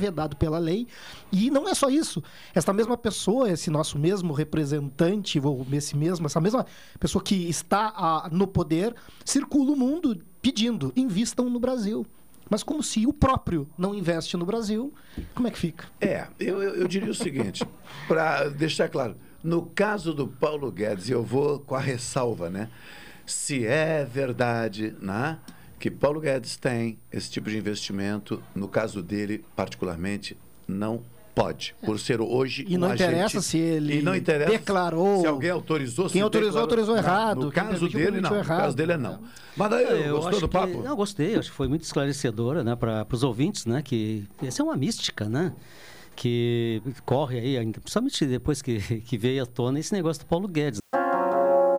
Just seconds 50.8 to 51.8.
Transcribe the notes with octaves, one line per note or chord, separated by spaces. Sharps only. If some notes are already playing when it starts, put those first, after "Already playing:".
C4 C#4 F4
F#3
C#3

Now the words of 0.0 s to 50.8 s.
vedado pela lei. E não é só isso. Essa mesma pessoa, esse nosso mesmo representante, ou esse mesmo, essa mesma pessoa que está ah, no poder, circula o mundo pedindo, invistam no Brasil. Mas como se o próprio não investe no Brasil, como é que fica? É, eu, eu, eu diria o seguinte, para deixar claro, no caso do Paulo Guedes, eu vou com a ressalva, né? Se é verdade, né, que Paulo Guedes tem esse tipo de investimento, no caso dele, particularmente, não pode, por ser hoje E não um interessa agente- se ele e não interessa declarou- se alguém autorizou, Quem se autorizou, declarou. autorizou Não, errado. No caso dele, não. No caso errado. dele, não. Mas daí, É, eu gostou do que- papo? Não, gostei. Acho que foi muito esclarecedora, né, para os ouvintes, né, que essa é uma mística, né, que corre aí, principalmente depois que, que veio à tona esse negócio do Paulo Guedes,